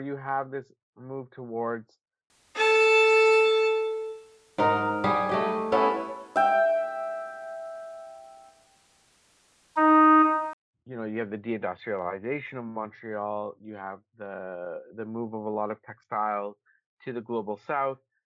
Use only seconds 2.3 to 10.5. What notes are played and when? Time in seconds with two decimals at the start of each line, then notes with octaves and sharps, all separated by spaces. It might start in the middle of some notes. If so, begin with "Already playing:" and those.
2.55 A4 A5
4.58 G#2 D#4 A#4
5.04 G3 G4 G#4
5.29 A3 G4 D#5
5.72 B3 C#4 E4 A4
6.36 E5 G5
9.77 D#4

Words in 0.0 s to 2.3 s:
you have this move towards,